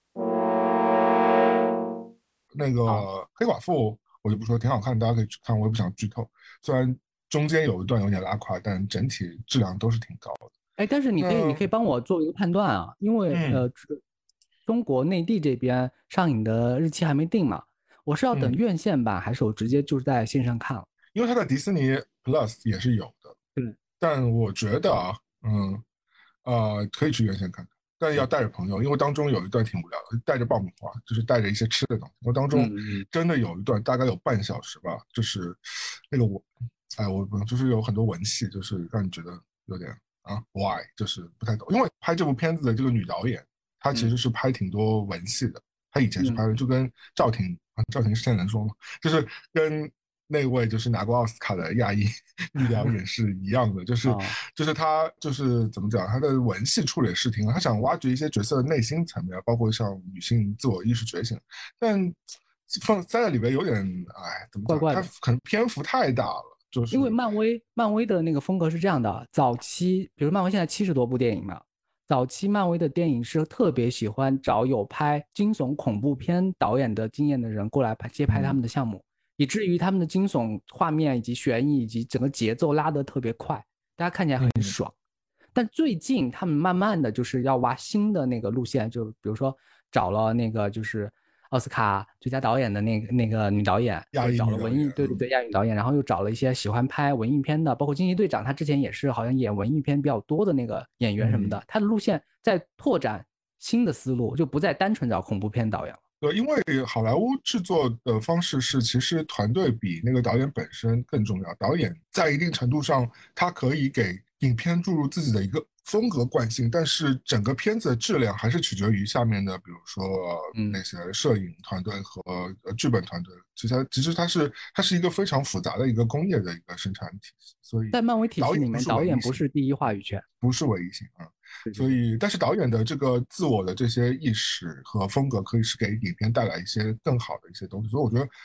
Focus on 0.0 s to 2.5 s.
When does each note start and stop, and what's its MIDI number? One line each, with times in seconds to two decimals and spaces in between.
0.17 2.09 45
0.17 2.09 54
0.17 2.09 58